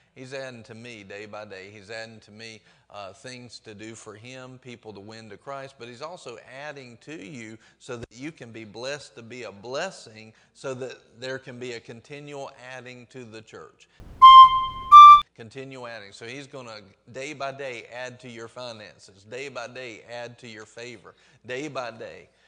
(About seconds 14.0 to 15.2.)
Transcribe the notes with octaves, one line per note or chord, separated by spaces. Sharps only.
C6
D6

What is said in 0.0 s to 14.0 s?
He's adding to me day by day. He's adding to me uh, things to do for Him, people to win to Christ, but He's also adding to you so that you can be blessed to be a blessing, so that there can be a continual adding to the church.